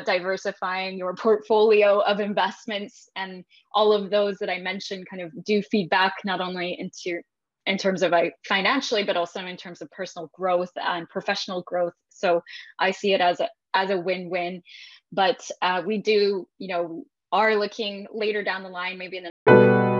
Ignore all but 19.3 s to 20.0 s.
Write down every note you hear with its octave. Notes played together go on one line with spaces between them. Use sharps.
B2 G3 A4 B4